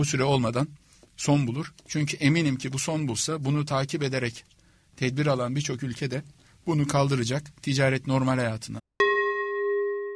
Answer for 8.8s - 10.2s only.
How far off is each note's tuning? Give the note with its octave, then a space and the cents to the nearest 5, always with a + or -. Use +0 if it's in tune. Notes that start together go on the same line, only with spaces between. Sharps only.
G#4 -40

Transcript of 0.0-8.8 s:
süre olmadan son bulur. Çünkü eminim ki bu son bulsa bunu takip ederek tedbir alan birçok ülkede bunu kaldıracak. Ticaret normal hayatına,